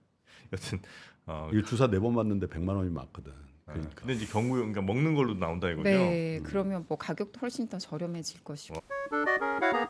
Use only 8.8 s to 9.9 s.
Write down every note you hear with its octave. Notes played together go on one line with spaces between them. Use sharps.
C#5
D4 A4
F#4 D5 D#5
C#4 G#4 A#4
E4 F#4 C#5 F5 F#5
A#3 B3 G#4 A#5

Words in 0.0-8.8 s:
여튼 어, 이거 주사 네 번 맞는데 100만 원이 맞거든. 아, 그러니까. 근데 이제 경구용 그러니까 먹는 걸로 나온다 이거죠. 네, 그러면 뭐 가격도 훨씬 더 저렴해질 것이고.